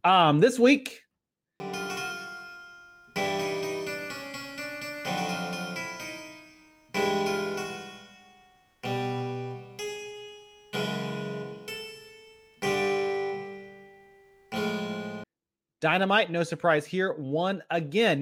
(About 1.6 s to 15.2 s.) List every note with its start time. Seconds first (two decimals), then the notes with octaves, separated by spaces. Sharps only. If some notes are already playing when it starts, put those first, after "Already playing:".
Already playing: F#2 D3 G3
1.74 F4
1.90 F#4
1.97 F4
3.16 G2 E3 G3 E4
3.40 D#4
3.63 D#4
3.87 D4
4.10 C#4
4.34 C#4
4.58 D4
4.82 D4
5.05 F2 D3 F#3 D#4
5.18 F#4
5.29 F4
5.53 F4
5.76 E4
6.00 D#4
6.95 G2 E3 G#3 E4
7.26 F4
7.58 F#4
8.84 B2 G3
9.79 G#4
10.73 F#2 C#3 E3 G#3
11.68 A4
12.62 G2 D3 G3 G4
14.52 A2 F3 G#3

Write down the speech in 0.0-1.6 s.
Um, this week,